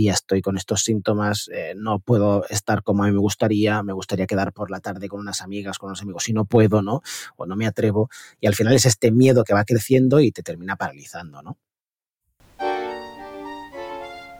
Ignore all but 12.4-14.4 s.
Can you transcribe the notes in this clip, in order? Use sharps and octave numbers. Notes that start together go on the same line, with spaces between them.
A#3 D4 F#4 A4 G5
A#5
D4 G4
A#5
C#4 F4 A4 B5
F5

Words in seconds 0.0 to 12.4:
día estoy con estos síntomas, eh, no puedo estar como a mí me gustaría, me gustaría quedar por la tarde con unas amigas, con unos amigos, si no puedo, ¿no? O no me atrevo. Y al final es este miedo que va creciendo y te termina paralizando, ¿no?